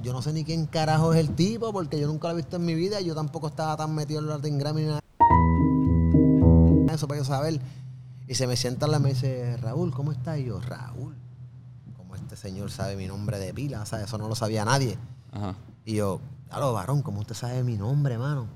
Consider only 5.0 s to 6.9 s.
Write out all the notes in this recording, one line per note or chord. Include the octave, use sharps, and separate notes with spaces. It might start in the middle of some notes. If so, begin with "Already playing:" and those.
A#5
E2 B5
C3 D#3
E2
C3 D#3
E2
C3 D#3